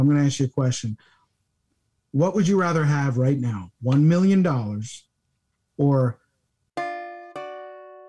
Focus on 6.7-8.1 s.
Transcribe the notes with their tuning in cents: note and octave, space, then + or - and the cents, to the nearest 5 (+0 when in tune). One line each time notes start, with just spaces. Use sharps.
F4 +0 D5 +30
F#4 +0 D5 +0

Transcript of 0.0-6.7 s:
I'm going to ask you a question. What would you rather have right now? 1 million dollars or